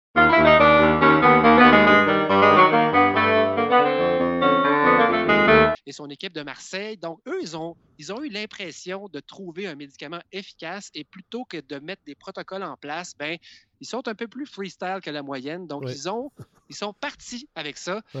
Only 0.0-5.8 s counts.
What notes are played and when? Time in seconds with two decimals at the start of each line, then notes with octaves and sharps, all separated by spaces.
0.15 D#2 F4
0.30 E4
0.37 D#2
0.45 D#4
0.59 D#2 D4
0.79 D#2
1.00 D#2 C#4
1.22 D#2 B3
1.43 D#2 A#3
1.58 B3
1.64 D#2
1.71 G#3
1.85 G2 G#3
2.07 D#3 G3
2.28 G2 G3
2.42 G#3
2.49 D#3
2.56 F#3
2.71 D#3 A#3
2.93 G2 B3
3.13 G2 A3
3.35 G2
3.55 D3 A#3
3.70 B3
3.77 D3
3.83 C4
3.99 F2
4.20 F2
4.41 D3 C#4
4.62 D3
4.84 F2 B3
4.97 A#3
5.04 F2
5.11 A3
5.25 D#2 G#3
5.47 D#2 A3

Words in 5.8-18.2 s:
et son équipe de Marseille. Donc, eux, ils ont, ils ont eu l'impression de trouver un médicament efficace et plutôt que de mettre des protocoles en place, ben, ils sont un peu plus freestyle que la moyenne. Donc, ils ont, ils sont partis avec ça.